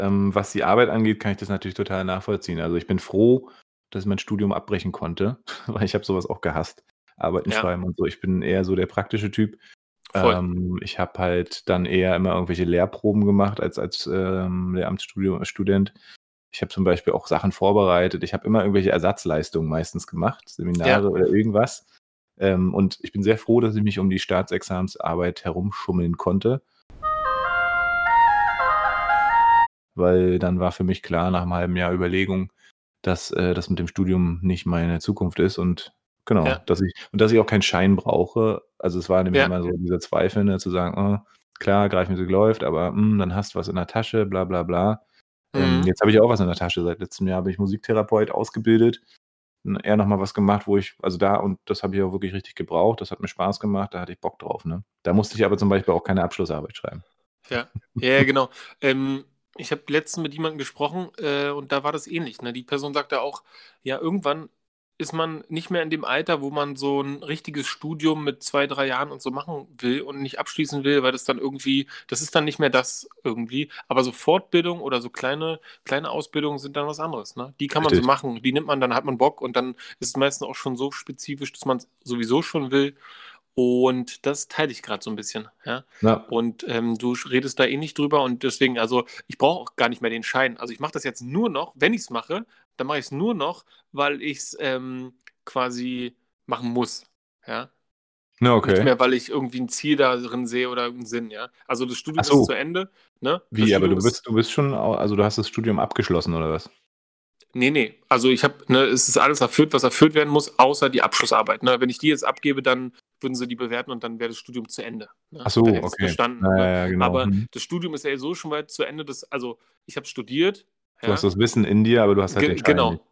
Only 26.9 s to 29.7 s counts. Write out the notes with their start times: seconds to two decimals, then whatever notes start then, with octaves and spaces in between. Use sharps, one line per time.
27.04 D#5
27.25 C5
27.45 F5
28.07 A#5
28.27 G#5
28.48 F5
28.60 C5
28.68 D#5
28.84 G#5
28.88 F5
29.09 G#5
29.30 A#5